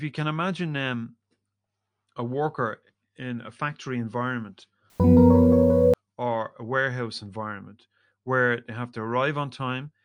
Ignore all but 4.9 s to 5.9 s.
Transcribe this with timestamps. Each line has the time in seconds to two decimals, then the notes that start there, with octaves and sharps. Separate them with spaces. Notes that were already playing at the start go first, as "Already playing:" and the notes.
5.00 F#2 F3 B3 B4
5.17 A#4
5.30 C#5
5.35 B4
5.52 C#5
5.70 B4